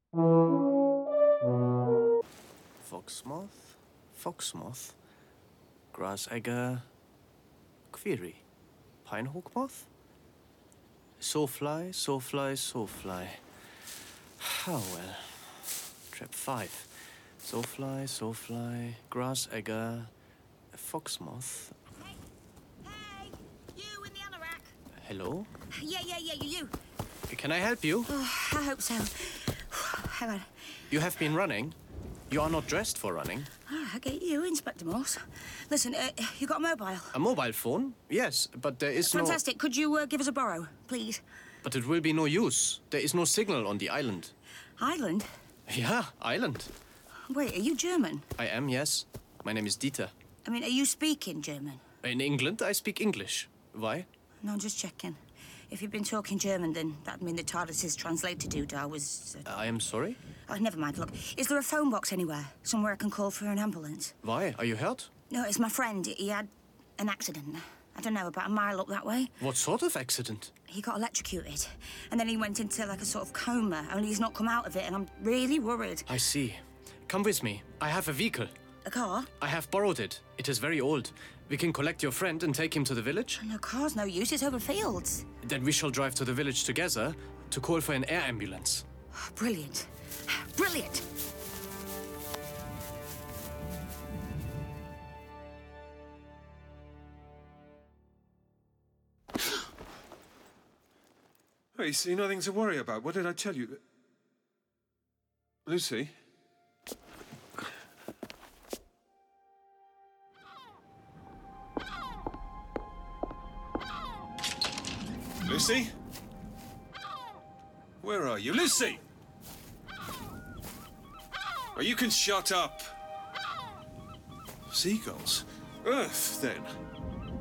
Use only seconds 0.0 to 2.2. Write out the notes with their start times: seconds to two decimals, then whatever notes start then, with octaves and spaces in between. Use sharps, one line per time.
0.14 E3
0.49 C#4
1.06 D5
1.43 B2
1.85 A#4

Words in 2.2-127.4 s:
Foxmoth, foxmoth, grass egger, query, pinehawk moth, sawfly, sawfly, sawfly. Oh well. Trap five. Sawfly, sawfly, grass egger, foxmoth. Hey, hey, you in the anorak. Hello? Yeah, yeah, yeah, you, you. Can I help you? Oh, I hope so. Hang on. You have been running. You are not dressed for running. Oh, I get you, Inspector Morse. Listen, uh, you got a mobile? A mobile phone? Yes, but there is no. Fantastic. Could you uh, give us a borrow, please? But it will be no use. There is no signal on the island. Island? Yeah, island. Wait, are you German? I am, yes. My name is Dieter. I mean, are you speaking German? In England, I speak English. Why? No, I'm just checking. If you've been talking German, then that'd mean the TARDIS's translator doodah was. Uh... I was I am sorry. Oh, never mind. Look, is there a phone box anywhere? Somewhere I can call for an ambulance? Why? Are you hurt? No, it's my friend. He had an accident. I don't know, about a mile up that way. What sort of accident? He got electrocuted. And then he went into like a sort of coma, only he's not come out of it, and I'm really worried. I see. Come with me. I have a vehicle. A car? I have borrowed it. It is very old. We can collect your friend and take him to the village. No car's no use, it's over fields. Then we shall drive to the village together to call for an air ambulance. Brilliant. Brilliant. Hey, see, nothing to worry about. What did I tell you? Lucy? Lucy? Where are you? Lucy! Oh, you can shut up. Seagulls? Earth, then.